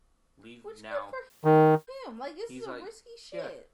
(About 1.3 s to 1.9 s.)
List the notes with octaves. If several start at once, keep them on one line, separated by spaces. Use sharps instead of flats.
D#3